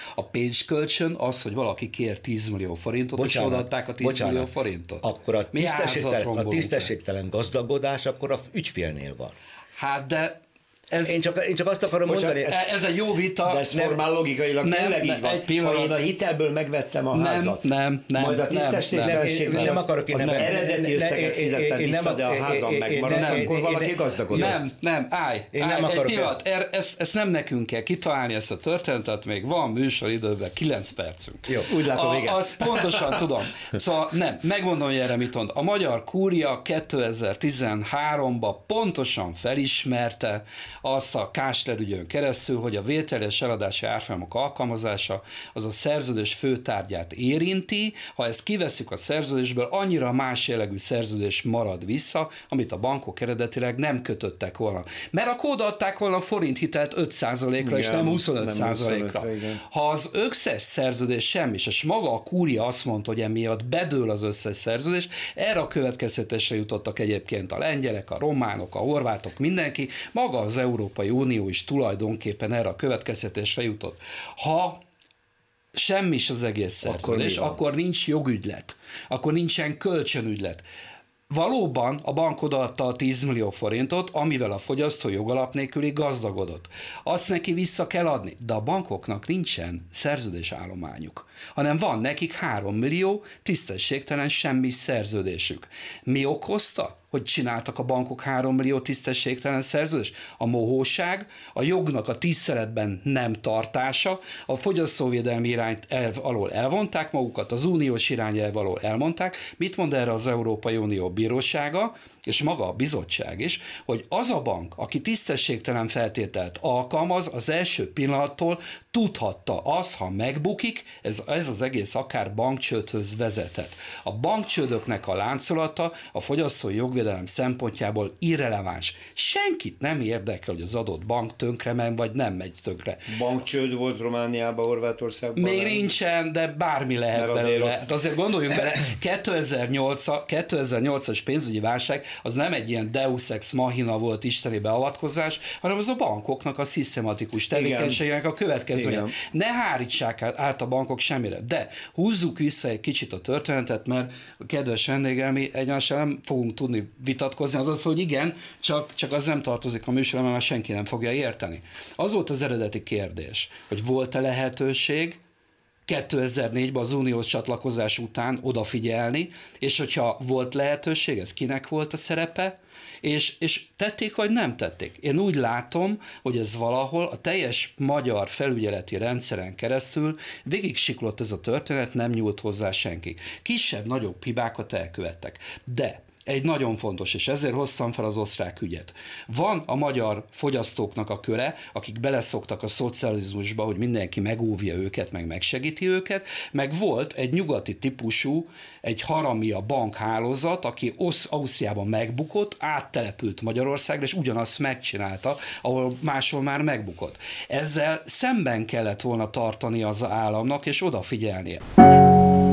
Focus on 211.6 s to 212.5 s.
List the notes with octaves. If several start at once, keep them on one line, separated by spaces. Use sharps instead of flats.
F#2 C#3 F#3 F#5